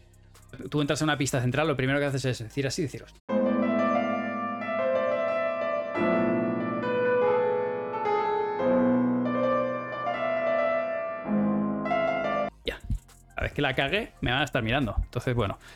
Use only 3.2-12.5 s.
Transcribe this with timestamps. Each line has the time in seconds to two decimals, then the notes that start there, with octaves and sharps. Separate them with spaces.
3.29 A2 G#3 B3 C5
3.46 D5
3.62 E5
3.79 D5
3.95 F5
4.61 E5
4.79 C5
4.95 D5
5.11 E5
5.28 E5
5.61 D5
5.94 B1 A2 F3 B3 D4 E5
6.60 D5
6.83 B4
7.05 B4
7.21 G#4
7.27 A4
7.93 A4
8.05 G#4
8.18 A4
8.59 B1 B2 B3 E4 C5
9.25 D5
9.35 C5
9.43 D5
9.92 D5
10.06 F5
10.14 E5
10.36 E5
10.47 D5
10.58 E5
11.24 G#1 G#2 E3 G#3 C4
11.85 E5
11.91 F5
12.07 F5
12.24 D5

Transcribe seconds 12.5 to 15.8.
ya, a vez que la cague, me van a estar mirando. Entonces, bueno,